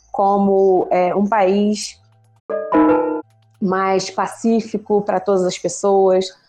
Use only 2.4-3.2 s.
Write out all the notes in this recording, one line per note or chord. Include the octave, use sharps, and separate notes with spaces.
A4 D5 D#5
D#4 A#4 C5 E5 G#5 B5
F4 B4 G#5 A5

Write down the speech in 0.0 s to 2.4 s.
como é, um país